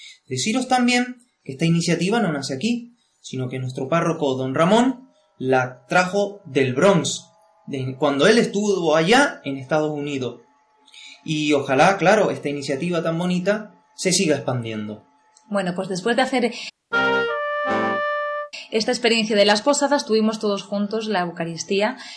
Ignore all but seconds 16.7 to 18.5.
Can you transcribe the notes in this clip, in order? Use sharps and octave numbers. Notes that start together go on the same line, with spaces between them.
C3 G3 C4 A#4
D5
A2 G3 C4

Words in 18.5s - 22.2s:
esta experiencia de las posadas, tuvimos todos juntos la Eucaristía,